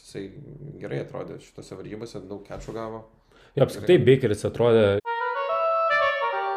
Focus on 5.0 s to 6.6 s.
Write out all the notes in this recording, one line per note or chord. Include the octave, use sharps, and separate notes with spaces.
A#4
B4
C#5
E5
D5
C#5
C#5
A#4
G4